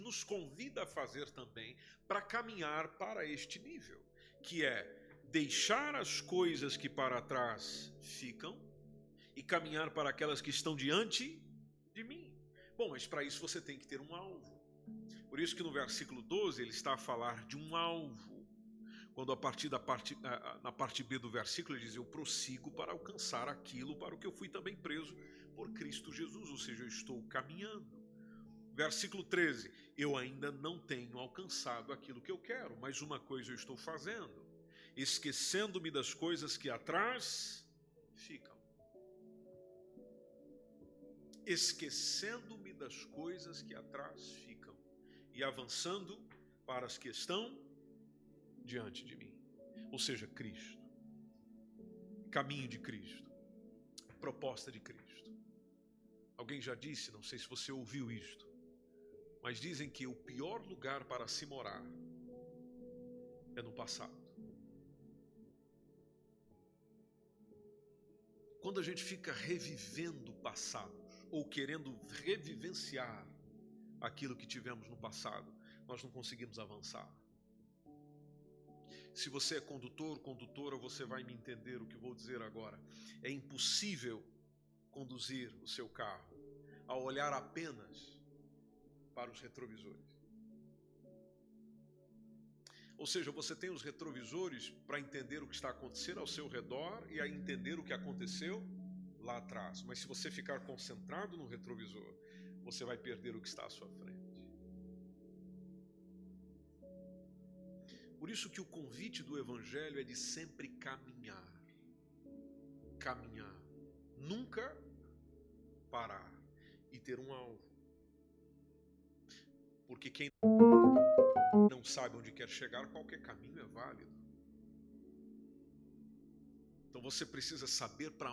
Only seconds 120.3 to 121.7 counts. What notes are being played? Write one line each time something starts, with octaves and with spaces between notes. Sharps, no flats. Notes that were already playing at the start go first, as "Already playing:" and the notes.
A3
A#3
F4
C4
D#5
C5
F#5
G#3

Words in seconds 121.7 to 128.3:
não sabe onde quer chegar, qualquer caminho é válido. Então você precisa saber para